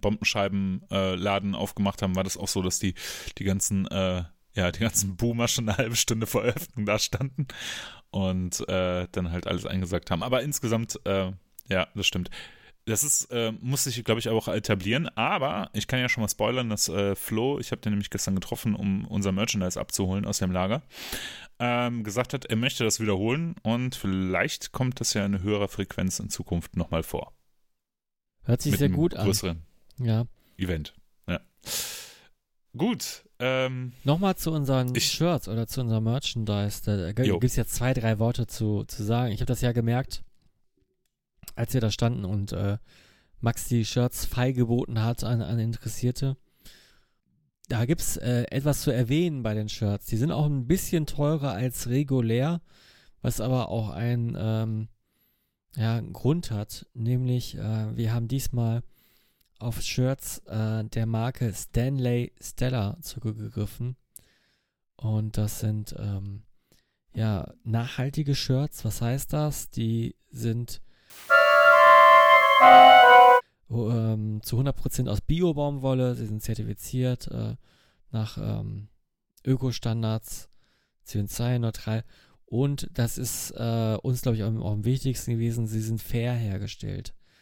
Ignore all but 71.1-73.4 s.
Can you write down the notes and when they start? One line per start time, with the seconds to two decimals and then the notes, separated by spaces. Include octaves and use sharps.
71.30 C#5 D5 E5 F6
71.72 C6
72.41 C#5
72.60 C4 D#5 E5 F#5
73.02 B4 C5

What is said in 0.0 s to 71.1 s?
Bombenscheibenladen aufgemacht haben, war das auch so, dass die die ganzen äh, ja die ganzen Boomer schon eine halbe Stunde vor Eröffnung da standen und äh, dann halt alles eingesagt haben. Aber insgesamt äh, ja, das stimmt. Das ist, äh, muss sich, glaube ich, auch etablieren, aber ich kann ja schon mal spoilern, dass äh, Flo, ich habe den nämlich gestern getroffen, um unser Merchandise abzuholen aus dem Lager, ähm, gesagt hat, er möchte das wiederholen und vielleicht kommt das ja in höherer Frequenz in Zukunft nochmal vor. Hört sich Mit sehr gut an. größeren Ja. Event. Ja. Gut. Ähm, Nochmal zu unseren Ich- Shirts oder zu unserem Merchandise. Da gibt es jetzt zwei, drei Worte zu, zu sagen. Ich habe das ja gemerkt, als wir da standen und äh, Max die Shirts feilgeboten hat an, an Interessierte. Da gibt's äh, etwas zu erwähnen bei den Shirts. Die sind auch ein bisschen teurer als regulär, was aber auch ein ähm, ja, einen Grund hat. Nämlich, äh, wir haben diesmal auf Shirts äh, der Marke Stanley Stella zurückgegriffen. Und das sind ähm, ja nachhaltige Shirts. Was heißt das? Die sind